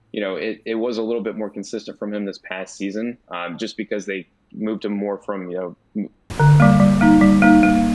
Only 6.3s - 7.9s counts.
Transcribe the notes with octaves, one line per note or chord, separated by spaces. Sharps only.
D3
G3 A#3
G3
A#3 D#4
G3
A#3 D#4
A#3